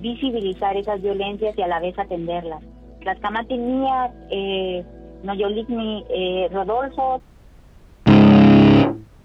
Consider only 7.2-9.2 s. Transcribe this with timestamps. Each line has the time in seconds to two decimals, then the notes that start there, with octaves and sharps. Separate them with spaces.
8.07 C#2 G#2